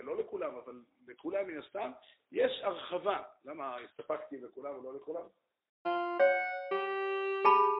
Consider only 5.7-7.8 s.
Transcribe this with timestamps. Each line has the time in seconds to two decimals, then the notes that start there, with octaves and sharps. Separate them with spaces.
5.85 F4
6.20 C#5 F#5
6.72 G4
7.45 G#4 A5 B5